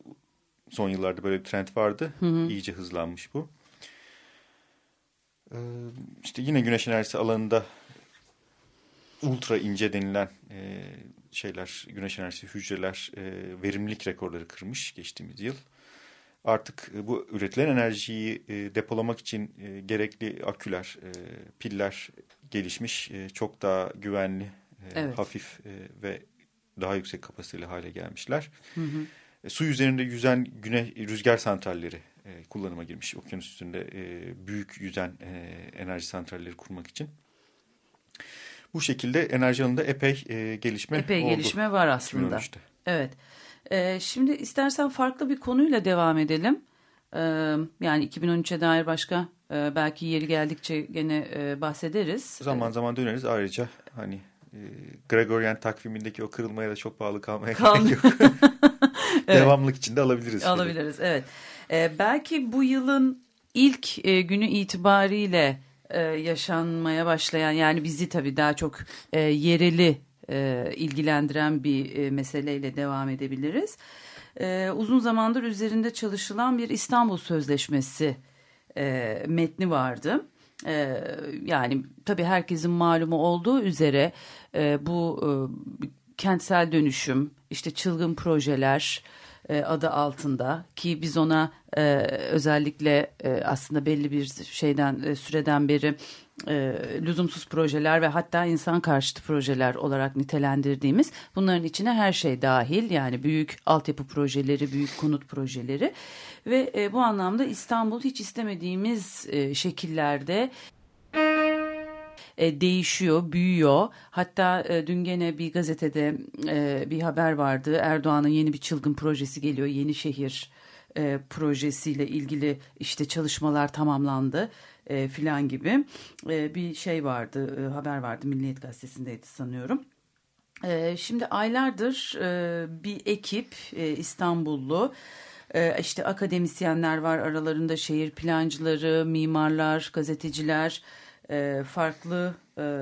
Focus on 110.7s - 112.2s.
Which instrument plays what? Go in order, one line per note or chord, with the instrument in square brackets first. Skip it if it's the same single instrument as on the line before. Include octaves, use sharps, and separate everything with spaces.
[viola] D#4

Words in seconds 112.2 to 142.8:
e, değişiyor, büyüyor. Hatta e, dün gene bir gazetede e, bir haber vardı Erdoğan'ın yeni bir çılgın projesi geliyor, yeni şehir e, projesiyle ilgili işte çalışmalar tamamlandı e, filan gibi e, bir şey vardı, e, haber vardı Milliyet Gazetesi'ndeydi sanıyorum. E, şimdi aylardır e, bir ekip e, İstanbullu e, işte akademisyenler var aralarında şehir plancıları, mimarlar, gazeteciler, e, farklı e,